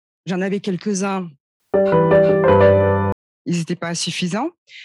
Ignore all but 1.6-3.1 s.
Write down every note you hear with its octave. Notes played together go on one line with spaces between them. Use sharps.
G3 D5
E3 B4
G3 D5
G3
C5
G2 B4
D5